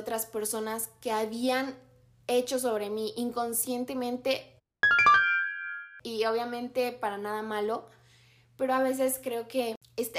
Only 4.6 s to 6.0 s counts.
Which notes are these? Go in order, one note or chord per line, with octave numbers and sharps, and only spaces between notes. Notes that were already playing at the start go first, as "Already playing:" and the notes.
G#6
F6
D7
D6
G6